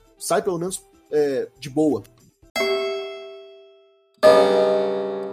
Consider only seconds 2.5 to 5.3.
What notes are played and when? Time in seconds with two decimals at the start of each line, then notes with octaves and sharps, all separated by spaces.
2.56 G4 E5 F#5
4.23 G2 C#3 F#3 A4 D#5